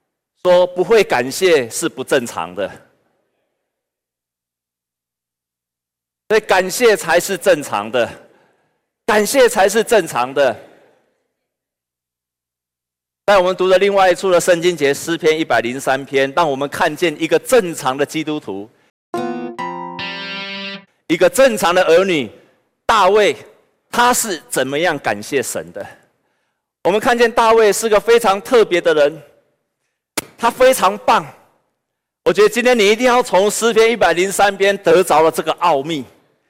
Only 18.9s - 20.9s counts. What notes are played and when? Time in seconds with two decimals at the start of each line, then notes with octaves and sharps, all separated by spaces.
19.14 E3 A#3 B3 F4
19.59 F3 C4 A#5 B5
19.99 G3